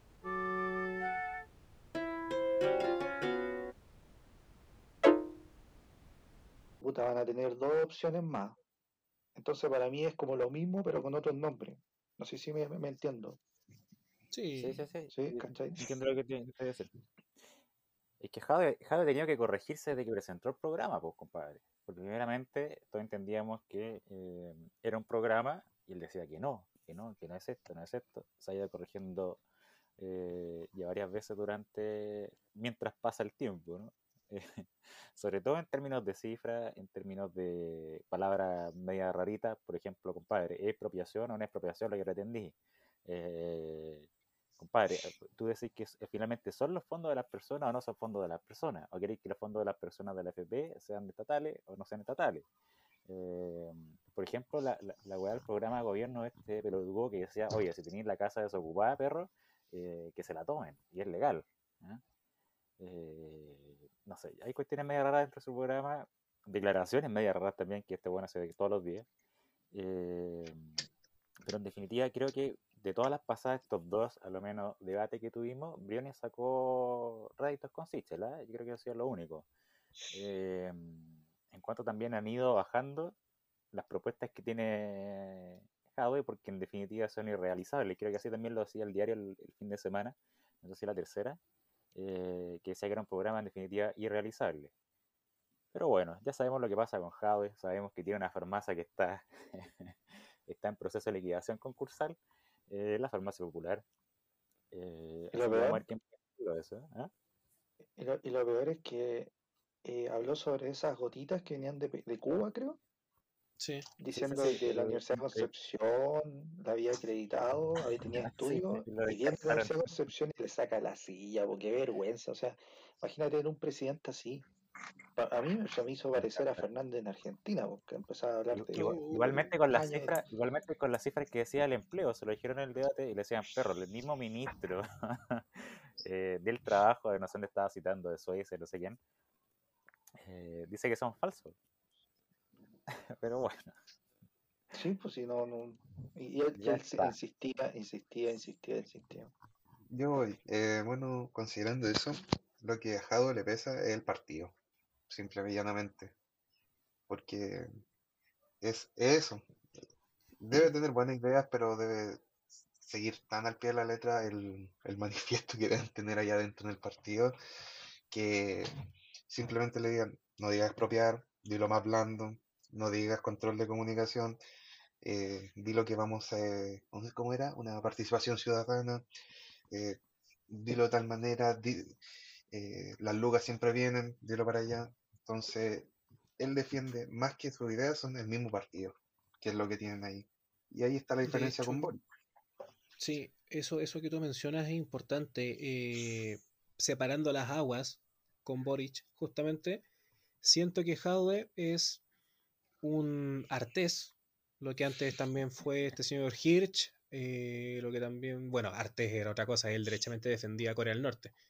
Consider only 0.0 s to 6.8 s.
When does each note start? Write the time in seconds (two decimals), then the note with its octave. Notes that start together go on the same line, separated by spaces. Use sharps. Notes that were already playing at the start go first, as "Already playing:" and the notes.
0.24 F#3 A4 D6
1.01 F#5
1.95 E4
2.31 C5
2.61 G3 C#4 F#4
2.80 F4 F5
3.00 C#4
3.22 B3 F#4 F5
5.04 D#4 F4 A4 B4 C#5 E5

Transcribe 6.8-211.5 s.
puta, van a tener dos opciones más. Entonces, para mí es como lo mismo, pero con otros nombres. No sé si me, me entiendo. Sí. Sí, sí, sí. Entiendo lo que te que decir. Es que Jade, tenido que corregirse desde que presentó el programa, pues, compadre. Porque primeramente todos entendíamos que eh, era un programa y él decía que no, que no, que no es esto, no es esto. Se ha ido corrigiendo eh, ya varias veces durante, mientras pasa el tiempo, ¿no? Sobre todo en términos de cifras, en términos de palabras media raritas, por ejemplo, compadre, ¿es expropiación o no es expropiación lo que pretendí? Eh, compadre, tú decís que finalmente son los fondos de las personas o no son fondos de las personas, o queréis que los fondos de las personas de la FP sean estatales o no sean estatales. Eh, por ejemplo, la, la, la weá del programa de gobierno este pelotudo que decía, oye, si tenéis la casa desocupada, perro, eh, que se la tomen, y es legal. Eh, no sé, hay cuestiones medio raras dentro de su programa, declaraciones medio raras también, que este bueno hace todos los días. Eh, pero en definitiva creo que de todas las pasadas top 2, a lo menos debate que tuvimos, Briones sacó réditos con Sichel, ¿ah? yo creo que ha sido lo único. Eh, en cuanto también han ido bajando las propuestas que tiene Jadwe, porque en definitiva son irrealizables. Creo que así también lo decía el diario el, el fin de semana, no sé si la tercera, eh, que decía que era un programa en definitiva irrealizable. Pero bueno, ya sabemos lo que pasa con Jadwe, sabemos que tiene una farmacia que está, está en proceso de liquidación concursal, eh, la farmacia popular. Eh, y lo peor es que eh, habló sobre esas gotitas que venían de, Cuba, creo, Sí. diciendo sí, que la Universidad de. Concepción la había acreditado, había Sí, estudios, y viene la. Universidad de Concepción y le saca la silla, porque qué vergüenza, o sea, imagínate tener un presidente así. A mí se me hizo parecer a Fernández en Argentina, porque empezaba a hablar de... Igual- igualmente con las cifras, igualmente con las cifras que decía el empleo, se lo dijeron en el debate y le decían perro, el mismo ministro eh, del trabajo, de no sé dónde estaba citando, de Suecia, no sé quién, eh, dice que son falsos. Pero bueno, Sí, pues sí, no, no. Y, él, Ya él insistía, insistía, insistía, insistía. Yo voy, eh, bueno, considerando eso, lo que a Jado le pesa es el partido, simple y llanamente. Porque es eso. Debe tener buenas ideas, pero debe seguir tan al pie de la letra el, el manifiesto que deben tener allá dentro en el partido, que simplemente le digan, no digas expropiar, di lo más blando, no digas control de comunicación, eh, di lo que vamos a, ¿cómo era? Una participación ciudadana, eh, dilo de tal manera, di- eh, las lugas siempre vienen, dilo para allá. Entonces, él defiende más que sus ideas, son el mismo partido, que es lo que tienen ahí. Y ahí está la diferencia con Boric. Sí, eso, eso que tú mencionas es importante. eh, separando las aguas con Boric, justamente, siento que Jadwe es un artés, lo que antes también fue este señor Hirsch, eh, lo que también, bueno, artés era otra cosa, él derechamente defendía a Corea del Norte.